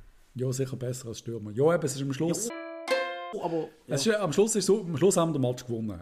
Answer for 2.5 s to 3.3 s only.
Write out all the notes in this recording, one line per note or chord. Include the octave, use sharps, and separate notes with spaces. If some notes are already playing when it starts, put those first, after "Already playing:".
Already playing: E4 D5
F4 C5